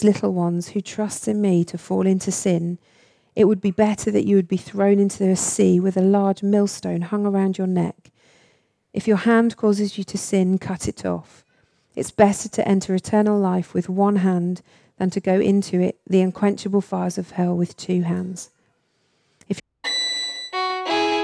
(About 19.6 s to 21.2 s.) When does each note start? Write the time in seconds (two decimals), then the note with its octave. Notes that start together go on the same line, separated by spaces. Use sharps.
19.84 B6
20.53 F#4
20.86 E4 G#4